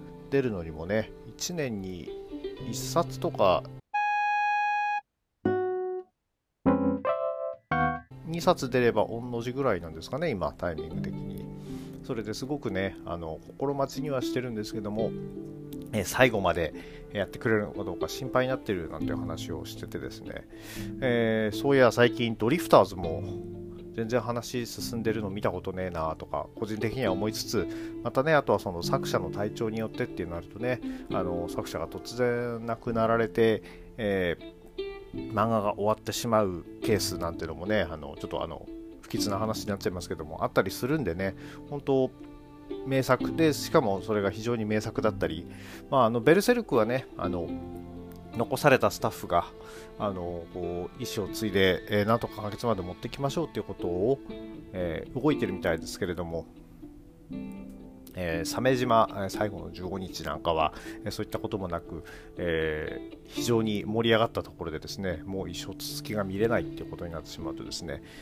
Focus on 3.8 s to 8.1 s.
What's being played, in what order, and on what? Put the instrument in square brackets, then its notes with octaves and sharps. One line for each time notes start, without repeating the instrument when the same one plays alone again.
[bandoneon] G#5
[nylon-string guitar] F#4
[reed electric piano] F2 G#3 C4 C#4 B4
C5 D5 E5
D#2 B3 F5 F#5 C#6 G6